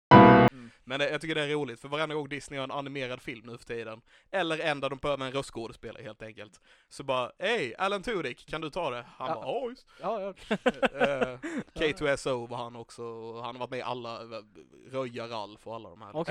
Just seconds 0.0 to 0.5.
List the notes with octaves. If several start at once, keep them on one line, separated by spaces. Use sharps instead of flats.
C2 B2 G3 A#3 B5